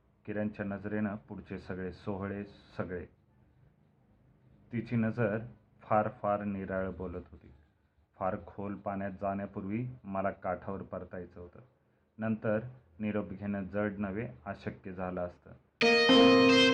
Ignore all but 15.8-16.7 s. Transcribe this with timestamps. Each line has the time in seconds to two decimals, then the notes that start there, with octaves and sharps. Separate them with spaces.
15.82 A#3 D#5
16.09 C4
16.15 A#3
16.49 C5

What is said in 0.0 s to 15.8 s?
किरणच्या नजरेनं पुढचे सगळे सोहळे सगळे. तिची नजर फार फार निराळ बोलत होती. फार खोल पाण्यात जाण्यापूर्वी मला काठावर परतायचं होतं. नंतर निरोप घेणं जड नव्हे अशक्य झालं असतं.